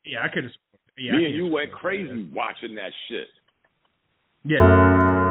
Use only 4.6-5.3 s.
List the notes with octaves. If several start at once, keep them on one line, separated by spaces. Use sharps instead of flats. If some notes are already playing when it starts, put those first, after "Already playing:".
Already playing: F#2 F#3 A3 F#4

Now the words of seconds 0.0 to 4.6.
yeah, I could have. Yeah, Me and you went crazy that. watching that shit. Yeah,